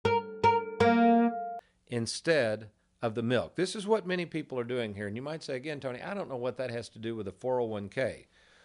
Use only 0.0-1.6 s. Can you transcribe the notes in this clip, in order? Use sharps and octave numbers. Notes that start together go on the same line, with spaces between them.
A#4
A#4
A#3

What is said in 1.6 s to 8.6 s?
instead of the milk. This is what many people are doing here. And you might say, again, Tony, I don't know what that has to do with a 401k.